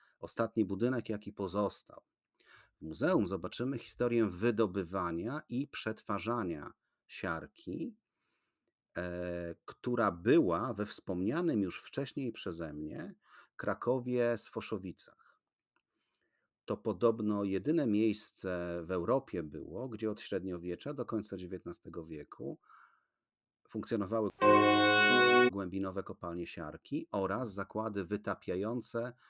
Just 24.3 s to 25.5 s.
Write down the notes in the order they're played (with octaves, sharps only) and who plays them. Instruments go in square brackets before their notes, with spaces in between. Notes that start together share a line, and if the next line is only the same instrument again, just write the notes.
[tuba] G#2 [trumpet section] F#4 [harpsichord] C5
[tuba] B2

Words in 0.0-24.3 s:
Ostatni budynek, jaki pozostał. W muzeum zobaczymy historię wydobywania i przetwarzania siarki, e, która była we wspomnianym już wcześniej przeze mnie Krakowie Sfoszowicach. To podobno jedyne miejsce w Europie było, gdzie od średniowiecza do końca XIX wieku funkcjonowały